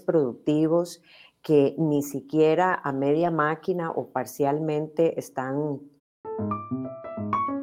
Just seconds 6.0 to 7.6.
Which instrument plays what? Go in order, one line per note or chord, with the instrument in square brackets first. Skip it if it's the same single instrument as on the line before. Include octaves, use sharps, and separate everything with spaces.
[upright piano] A4
G#2
D6
C3
E5
E5
G#2
C#6
C#4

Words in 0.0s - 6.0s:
productivos que ni siquiera a media máquina o parcialmente están